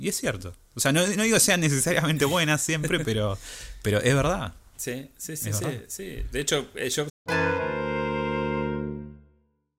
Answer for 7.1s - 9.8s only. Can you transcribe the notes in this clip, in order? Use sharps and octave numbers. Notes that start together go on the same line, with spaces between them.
F#2 E3 B4 C5 G#5 A5
D2 A#4